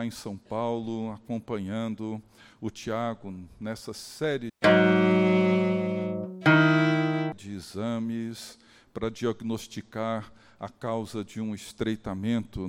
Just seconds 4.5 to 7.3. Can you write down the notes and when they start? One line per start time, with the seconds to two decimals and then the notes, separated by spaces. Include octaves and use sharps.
4.64 G#2 F#3
6.46 D#3 E4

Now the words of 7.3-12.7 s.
de exames para diagnosticar a causa de um estreitamento